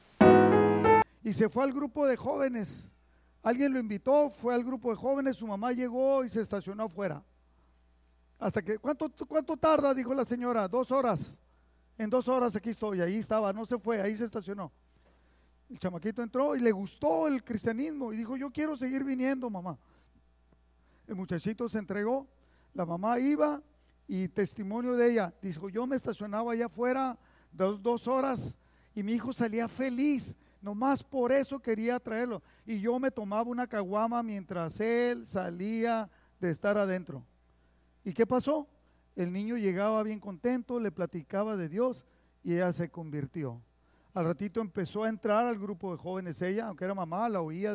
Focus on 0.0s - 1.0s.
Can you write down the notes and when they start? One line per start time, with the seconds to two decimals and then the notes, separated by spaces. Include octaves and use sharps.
0.21 G#2 E3 B3 F#4
0.52 G#4
0.84 A4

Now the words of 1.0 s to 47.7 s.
Y se fue al grupo de jóvenes. Alguien lo invitó, fue al grupo de jóvenes, su mamá llegó y se estacionó afuera. Hasta que, ¿cuánto, cuánto tarda? Dijo la señora, dos horas. En dos horas aquí estoy, ahí estaba, no se fue, ahí se estacionó. El chamaquito entró y le gustó el cristianismo y dijo, yo quiero seguir viniendo, mamá. El muchachito se entregó, la mamá iba y testimonio de ella, dijo, yo me estacionaba allá afuera dos, dos horas y mi hijo salía feliz, nomás por eso quería traerlo. Y yo me tomaba una caguama mientras él salía de estar adentro. ¿Y qué pasó? El niño llegaba bien contento, le platicaba de Dios y ella se convirtió. Al ratito empezó a entrar al grupo de jóvenes ella, aunque era mamá, la oía